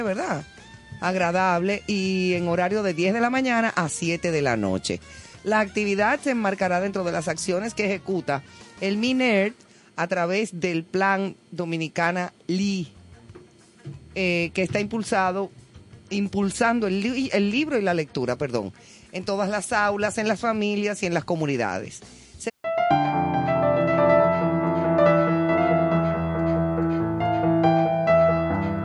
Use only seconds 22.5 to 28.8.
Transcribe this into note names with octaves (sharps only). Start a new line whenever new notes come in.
E5
F5
D3 G5
G5
F2
C3 G5
E5
F2
D5
E3 E5
E5
F2 D5
E5
F2
E3
F2
E3
D5
E3 E5
E3
F2 E5
F5
E3 E5
E2 E5
E2
E3
E3
E3
A2
A2 F5
E3
E3 G5
E3
E2 E5
E3
G2